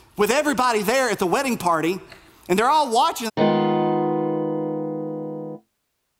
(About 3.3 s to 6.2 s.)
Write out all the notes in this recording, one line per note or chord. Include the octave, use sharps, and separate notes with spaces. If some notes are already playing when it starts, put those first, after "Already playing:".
D#3 G#3 B3 F4